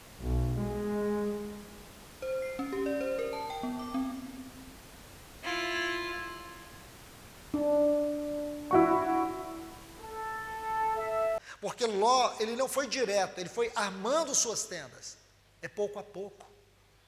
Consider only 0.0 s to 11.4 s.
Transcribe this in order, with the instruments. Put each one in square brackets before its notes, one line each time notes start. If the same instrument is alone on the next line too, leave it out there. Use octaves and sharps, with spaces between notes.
[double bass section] B1
G#3
[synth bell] C5
C7
C#4
G4
D5
C5
A#4
A5
G5
B3
D6
C4
[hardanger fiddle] E4 F4
[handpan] D4
[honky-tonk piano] E4 F#4 C#6
[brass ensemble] A4
E5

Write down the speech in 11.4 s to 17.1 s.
Porque Ló, ele não foi direto, ele foi armando suas tendas. É pouco a pouco.